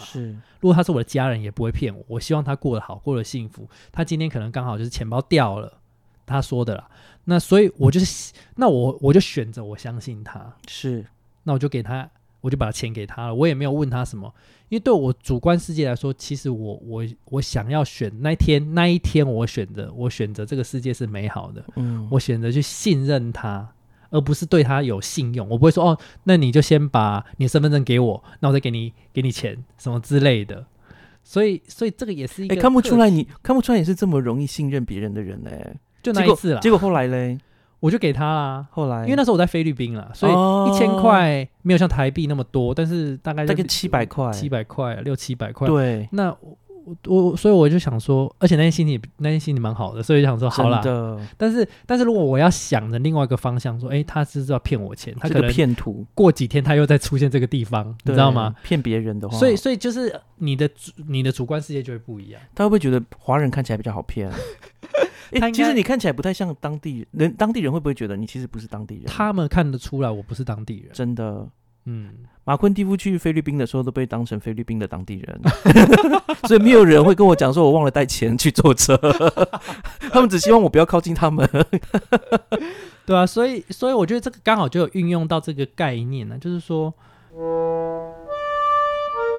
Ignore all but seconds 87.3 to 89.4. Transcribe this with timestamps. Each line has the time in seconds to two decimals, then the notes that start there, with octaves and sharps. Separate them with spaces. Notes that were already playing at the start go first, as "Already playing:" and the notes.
87.31 E3
88.28 D5
89.14 A#4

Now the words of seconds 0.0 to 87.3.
是如果他是我的家人，也不会骗我。我希望他过得好，过得幸福。他今天可能刚好就是钱包掉了，他说的啦。那所以我就是，那我我就选择我相信他，是那我就给他，我就把钱给他了。我也没有问他什么，因为对我主观世界来说，其实我我我想要选那一天那一天，我选择我选择这个世界是美好的。嗯，我选择去信任他，而不是对他有信用。我不会说哦，那你就先把你身份证给我，那我再给你给你钱什么之类的。所以，所以这个也是一看不出来你看不出来也是这么容易信任别人的人嘞。就那一次了，结果后来嘞，我就给他啦。后来因为那时候我在菲律宾啦，所哦以一千块没有像台币那么多，但是大概大概700块七百块，六七百块。对，那我我我，所以我就想说，而且那天心情那天心情蛮好的，所以就想说好啦。真的但是但是如果我要想着另外一个方向，说，诶，他是要骗我钱，他这个可能骗图，过几天他又再出现这个地方，你知道吗？？骗别人的话，所以，所以就是你的主你的主观世界就会不一样。他会不会觉得华人看起来比较好骗？其实你看起来不太像当地人，当地人会不会觉得你其实不是当地人？他们看得出来我不是当地人，真的，嗯，马昆蒂夫去菲律宾的时候都被当成菲律宾的当地人，所以没有人会跟我讲说我忘了带钱去坐车，他们只希望我不要靠近他们。对啊，所以所以我觉得这个刚好就有运用到这个概念呢，就是说，